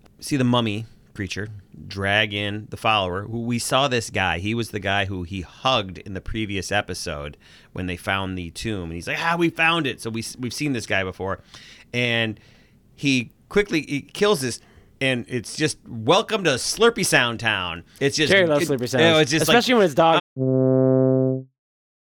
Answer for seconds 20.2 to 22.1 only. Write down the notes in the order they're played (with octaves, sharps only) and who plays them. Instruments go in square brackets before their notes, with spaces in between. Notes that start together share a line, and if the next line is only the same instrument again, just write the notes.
[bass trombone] C3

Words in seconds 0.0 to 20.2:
See the mummy creature drag in the follower. Who we saw this guy. He was the guy who he hugged in the previous episode when they found the tomb, and he's like, "Ah, we found it." So we we've seen this guy before, and he quickly he kills this. And it's just welcome to Slurpy Sound Town. It's just Jerry loves it- Slurpy you know, it's just especially like, when his dog's